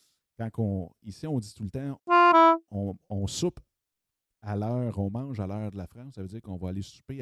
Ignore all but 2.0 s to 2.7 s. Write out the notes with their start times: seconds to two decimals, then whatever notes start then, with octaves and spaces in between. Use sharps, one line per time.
2.10 F4
2.33 E4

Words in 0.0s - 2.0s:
quand on, ici, on dit tout le temps,